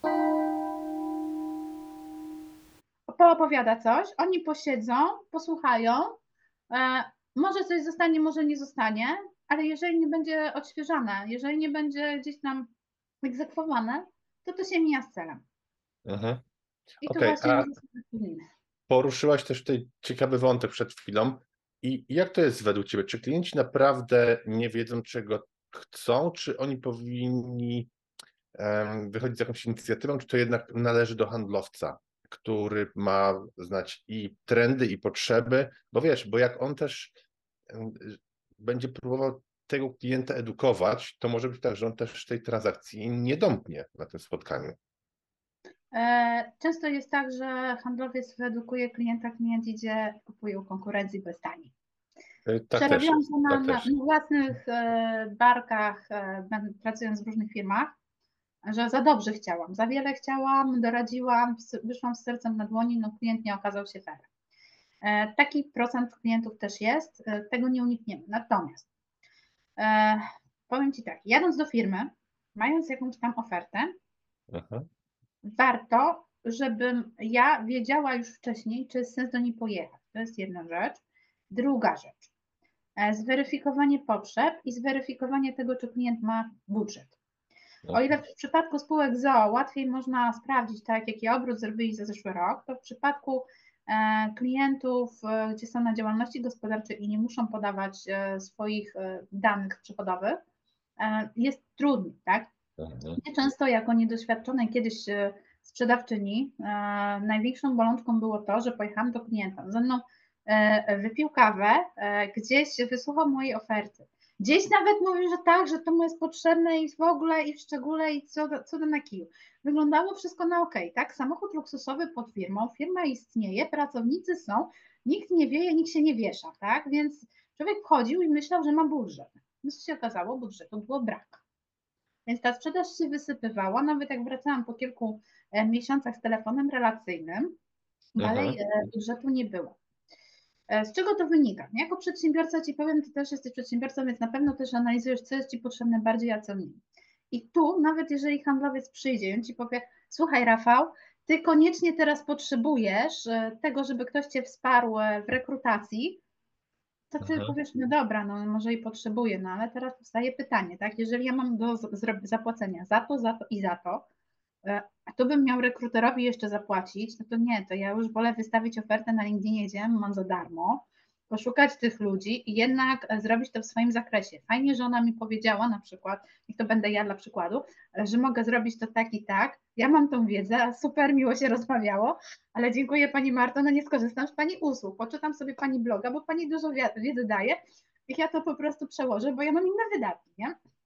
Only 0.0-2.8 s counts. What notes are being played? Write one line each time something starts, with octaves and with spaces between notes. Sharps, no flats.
D#4 F4 G5 B5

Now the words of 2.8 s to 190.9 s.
poopowiada coś, oni posiedzą, posłuchają, e, może coś zostanie, może nie zostanie, ale jeżeli nie będzie odświeżane, jeżeli nie będzie gdzieś tam egzekwowane, to to się mija z celem. Mhm. I tu Okej, właśnie. Poruszyłaś też tutaj ciekawy wątek przed chwilą. I jak to jest według Ciebie? Czy klienci naprawdę nie wiedzą, czego chcą, czy oni powinni em, wychodzić z jakąś inicjatywą, czy to jednak należy do handlowca? który ma znać i trendy, i potrzeby, bo wiesz, bo jak on też będzie próbował tego klienta edukować, to może być tak, że on też tej transakcji nie domknie na tym spotkaniu. E, Często jest tak, że handlowiec edukuje klienta, klient idzie, kupuje u konkurencji bez taniej. E, Tak Przerobiłam to na, tak na, na własnych e, barkach, pracując w różnych firmach, że za dobrze chciałam, za wiele chciałam, doradziłam, wyszłam z sercem na dłoni, no klient nie okazał się fair. E, Taki procent klientów też jest, e, tego nie unikniemy. Natomiast e, powiem Ci tak, jadąc do firmy, mając jakąś tam ofertę, Aha. warto, żebym ja wiedziała już wcześniej, czy jest sens do niej pojechać. To jest jedna rzecz. Druga rzecz, zweryfikowanie potrzeb i zweryfikowanie tego, czy klient ma budżet. O ile w przypadku spółek ZOO łatwiej można sprawdzić, tak, jaki obrót zrobili za zeszły rok, to w przypadku klientów, e, gdzie są na działalności gospodarczej i nie muszą podawać e, swoich e, danych przychodowych, e, jest trudniej, tak? Mhm. Mnie często jako niedoświadczonej kiedyś e, sprzedawczyni e, największą bolączką było to, że pojechałam do klienta. Ze mną e, wypił kawę, e, gdzieś wysłuchał mojej oferty. Gdzieś nawet mówił, że tak, że to mu jest potrzebne i w ogóle i w szczególe i co, co do na kiju. Wyglądało wszystko na ok, tak? Samochód luksusowy pod firmą, firma istnieje, pracownicy są, nikt nie wieje, nikt się nie wiesza, tak? Więc człowiek wchodził i myślał, że ma budżet. No co się okazało, budżetu było brak. Więc ta sprzedaż się wysypywała, nawet jak wracałam po kilku e, miesiącach z telefonem relacyjnym, dalej Mhm. e, budżetu nie było. E, Z czego to wynika? Jako przedsiębiorca Ci powiem, Ty też jesteś przedsiębiorcą, więc na pewno też analizujesz, co jest Ci potrzebne bardziej, a co nie. I tu, nawet jeżeli handlowiec przyjdzie i on Ci powie, słuchaj Rafał, Ty koniecznie teraz potrzebujesz e, tego, żeby ktoś Cię wsparł e, w rekrutacji, to Ty Mhm. powiesz, no dobra, no może i potrzebuję, no ale teraz powstaje pytanie, tak? Jeżeli ja mam do zapłacenia za to, za to i za to, e, a to bym miał rekruterowi jeszcze zapłacić, no to nie, to ja już wolę wystawić ofertę na LinkedInie, gdzie mam za darmo, poszukać tych ludzi i jednak e, zrobić to w swoim zakresie. Fajnie, że ona mi powiedziała na przykład, niech to będę ja dla przykładu, e, że mogę zrobić to tak i tak, ja mam tą wiedzę, super miło się rozmawiało, ale dziękuję Pani Marto, no nie skorzystam z Pani usług, poczytam sobie Pani bloga, bo Pani dużo wi- wiedzy daje i ja to po prostu przełożę, bo ja mam inne wydatki, nie?